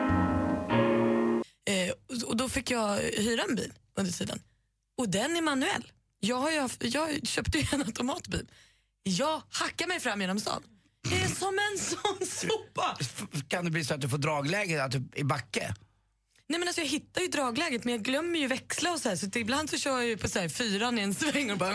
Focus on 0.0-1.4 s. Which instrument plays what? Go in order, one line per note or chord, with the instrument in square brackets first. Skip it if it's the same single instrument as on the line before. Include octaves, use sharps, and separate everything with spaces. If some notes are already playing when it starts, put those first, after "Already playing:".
Already playing: [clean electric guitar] A#2 G#3 C4 D#4
[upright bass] F#2
F2
F#2
[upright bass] A#2 [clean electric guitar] D#3 A#3 F4 G#4 C#5